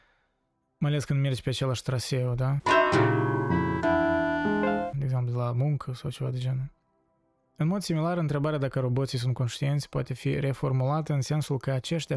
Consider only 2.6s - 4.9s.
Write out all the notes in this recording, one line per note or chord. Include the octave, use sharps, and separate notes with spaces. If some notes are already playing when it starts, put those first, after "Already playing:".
D4 D#4 F#4 E5 B5 C6 G6
A#2 C#3 F#3 D#4 E4 G4
F2 E4 B5
E2 D4 E4
G#3
C5 F5